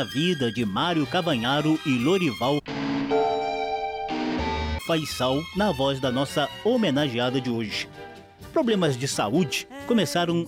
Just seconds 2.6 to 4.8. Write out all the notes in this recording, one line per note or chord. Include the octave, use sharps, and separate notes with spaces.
D3 A3 C#4
A4 D#5 F5 G5
B3 D#4 G4
D#2 C#5 A5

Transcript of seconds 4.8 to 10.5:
Faisal na voz da nossa homenageada de hoje. Problemas de saúde começaram